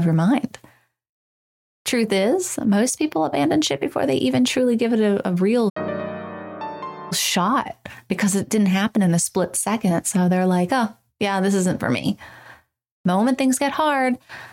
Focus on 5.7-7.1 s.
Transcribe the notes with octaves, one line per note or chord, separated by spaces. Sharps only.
G2 D#3 F#3 A3 D#5
D5
D#5
A5
C6